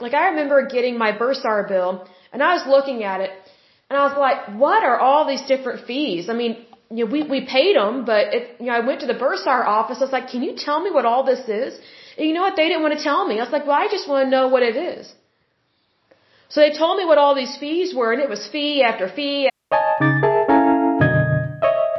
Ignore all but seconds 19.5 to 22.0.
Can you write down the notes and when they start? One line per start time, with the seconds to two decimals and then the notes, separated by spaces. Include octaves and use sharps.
19.72 C#5 D#5 G#5 A5
20.00 C#3 D#4 D6 A6
20.23 G#4 A#4 E5 A5
20.48 C#4 E4 A4 F5 G#5 A#5
21.00 F#2 B2 D3 D#5 G#6
21.62 C#5 D#5 E5